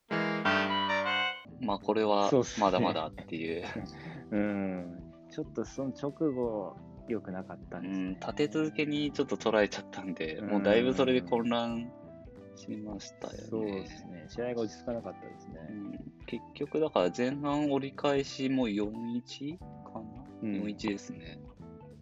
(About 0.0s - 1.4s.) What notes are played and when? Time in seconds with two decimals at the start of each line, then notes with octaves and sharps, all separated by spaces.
0.11 E3 G#3 A#3
0.45 G2 D#3 A3 G4 E5 F6
0.69 B5
0.89 D5 A#5
1.05 C5 F#5